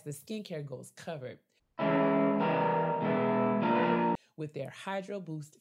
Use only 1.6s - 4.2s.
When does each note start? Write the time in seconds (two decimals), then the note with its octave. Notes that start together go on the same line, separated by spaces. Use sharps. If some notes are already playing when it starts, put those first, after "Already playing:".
1.79 E3 G#3 C#4 E4
2.40 E3 G3 B3 A#4
3.02 B2 G#3 B3 E4
3.62 F3 A#3 D4 A#4
3.75 B4
3.83 A#4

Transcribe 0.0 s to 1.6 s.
the skincare goals covered